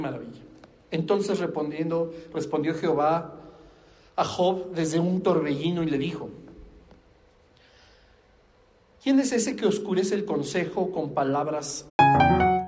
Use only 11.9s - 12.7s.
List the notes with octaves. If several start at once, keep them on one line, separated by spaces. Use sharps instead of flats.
C#3 G#5
E2
G5
F#3
F#5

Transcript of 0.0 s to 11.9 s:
maravilla. Entonces respondiendo, respondió Jehová a Job desde un torbellino y le dijo, ¿quién es ese que oscurece el consejo con palabras